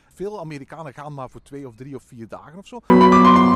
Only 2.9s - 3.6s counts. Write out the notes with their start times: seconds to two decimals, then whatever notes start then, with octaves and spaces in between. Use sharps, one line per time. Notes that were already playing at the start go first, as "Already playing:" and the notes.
Already playing: F#3 B3 F#4 B5
3.01 B5
3.12 D6
3.25 C6
3.36 C6